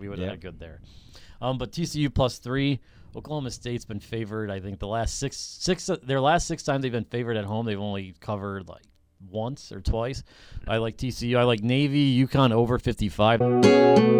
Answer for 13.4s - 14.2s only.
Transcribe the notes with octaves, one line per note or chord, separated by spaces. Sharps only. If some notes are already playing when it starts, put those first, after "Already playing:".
Already playing: B2 B3
C#4 G#4 C#5
A3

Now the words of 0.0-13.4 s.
We would have Yeah. had good there. Um, but TCU plus three. Oklahoma State's been favored. I think the last six six their last six times they've been favored at home, they've only covered like once or twice. I like TCU. I like Navy. UConn over fifty five.